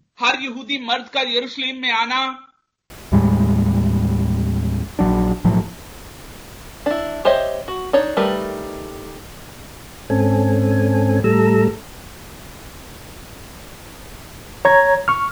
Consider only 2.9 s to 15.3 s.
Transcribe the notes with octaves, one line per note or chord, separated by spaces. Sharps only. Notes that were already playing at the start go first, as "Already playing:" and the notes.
D#2 A2 G3 G#3
A#1 E2 F#3 D4
B1 A2 F3 F#3
D4 E4
G4 C5 C#5 D#5 E5
F#4
D4 D#4 C#5
D#3 G3 A3 A#4 B4
G#2 C4 C#4 A4 G#5
A2 G3 A3 A4 A#5 E6
C#5 A#5 G#6
C#6 F6